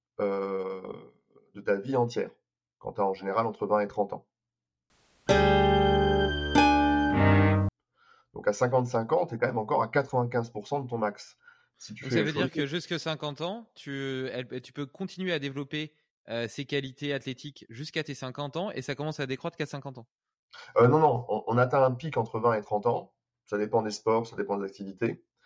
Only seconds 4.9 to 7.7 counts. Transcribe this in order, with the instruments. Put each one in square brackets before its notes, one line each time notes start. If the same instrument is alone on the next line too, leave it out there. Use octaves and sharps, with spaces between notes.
[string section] D2 G6 [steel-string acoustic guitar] G3 G#4
[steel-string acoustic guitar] D4 G#5
[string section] G2 C3 D#3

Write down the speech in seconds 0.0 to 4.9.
euh, de ta vie entière, quand tu as en général entre 20 et 30 ans.